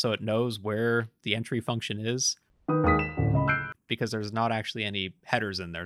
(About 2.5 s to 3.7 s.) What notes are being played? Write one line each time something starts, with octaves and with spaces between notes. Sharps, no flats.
D#3 B4 D#6
D#2 G#3 D#6 B6
E7
D1 A1
C#2 D#5 B5
E6 F#6 G6 C7 D7